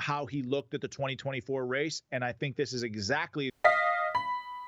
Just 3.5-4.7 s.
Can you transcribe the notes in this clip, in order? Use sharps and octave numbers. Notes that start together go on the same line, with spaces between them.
D#5 F5 B6
B5